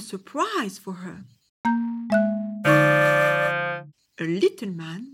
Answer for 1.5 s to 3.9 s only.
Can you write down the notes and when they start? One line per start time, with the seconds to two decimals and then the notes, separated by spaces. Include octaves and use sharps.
1.65 A#3 A#5 G6
2.10 G#3 E5 F#6
2.65 D3 F3 D#4 D5 C#6